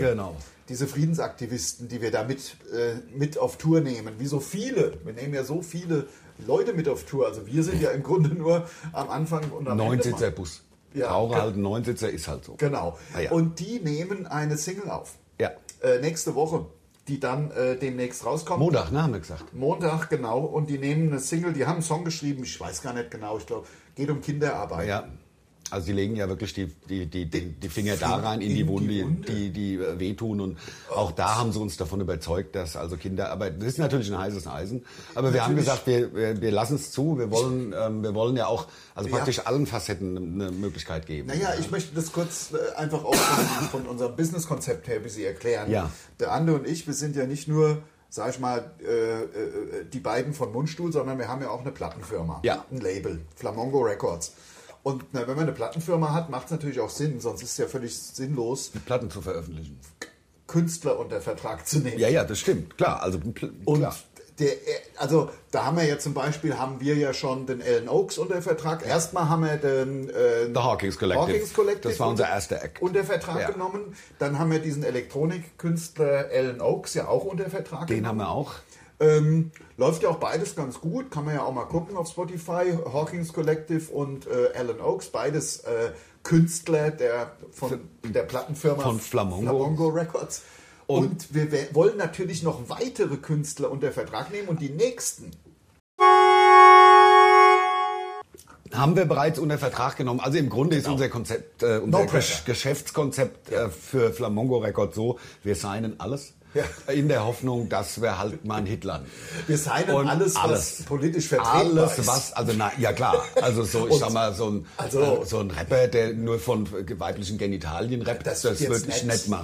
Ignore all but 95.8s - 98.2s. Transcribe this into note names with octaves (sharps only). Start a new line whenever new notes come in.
F#4 G#4 C#6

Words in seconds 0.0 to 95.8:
Genau. Diese Friedensaktivisten, die wir da mit, äh, mit auf Tour nehmen, wie so viele. Wir nehmen ja so viele Leute mit auf Tour. Also wir sind ja im Grunde nur am Anfang und am Ende. Neunsitzer mal- Bus. Ja, Brauche ge- halt einen Neunsitzer, ist halt so. Genau. Ah ja. Und die nehmen eine Single auf. Ja. Äh, nächste Woche, die dann äh, demnächst rauskommt. Montag, ne, haben wir gesagt. Montag, genau. Und die nehmen eine Single, die haben einen Song geschrieben, ich weiß gar nicht genau, ich glaube, geht um Kinderarbeit. Ja. Also die legen ja wirklich die, die, die, die, die Finger da rein in die In die Wunde, Wunde. die, die, äh, wehtun. Und auch da haben sie uns davon überzeugt, dass also Kinderarbeit, das ist natürlich ein heißes Eisen. Aber wir haben Natürlich. gesagt, wir, wir, wir lassen es zu. Wir wollen, ähm, wir wollen ja auch, also Ja. praktisch allen Facetten eine Möglichkeit geben. Naja, ich möchte das kurz äh, einfach auch von, von unserem Business-Konzept her ein bisschen erklären. Ja. Der Ande und ich, wir sind ja nicht nur, sag ich mal, äh, äh, die beiden von Mundstuhl, sondern wir haben ja auch eine Plattenfirma. Ja. Ein Label, Flamongo Records. Und na, wenn man eine Plattenfirma hat, macht es natürlich auch Sinn, sonst ist es ja völlig sinnlos, Platten zu veröffentlichen. Künstler unter Vertrag zu nehmen. Ja, ja, das stimmt. Klar, also Und klar. der, also da haben wir ja zum Beispiel, haben wir ja schon den Alan Oaks unter Vertrag. Erstmal haben wir den äh, The Hawkins Collective. Hawkins Collective Das war unser erster Act. unter Vertrag Ja. genommen. Dann haben wir diesen Elektronikkünstler Alan Oaks ja auch unter Vertrag Den haben genommen. wir auch. Ähm, läuft ja auch beides ganz gut, kann man ja auch mal gucken auf Spotify. Hawkins Collective und äh, Alan Oaks, beides äh, Künstler der, von der Plattenfirma Von Flamongo. Records. Und, wir we- wollen natürlich noch weitere Künstler unter Vertrag nehmen und die nächsten.